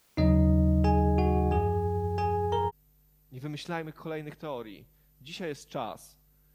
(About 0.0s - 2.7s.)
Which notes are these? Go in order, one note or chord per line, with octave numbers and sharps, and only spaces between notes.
D#2 C#3 F#3 D#4 D#5
G#4 G#5
F#4 F#5
F#2 F3 G#4 G#5
G#4 G#5
A#4 A#5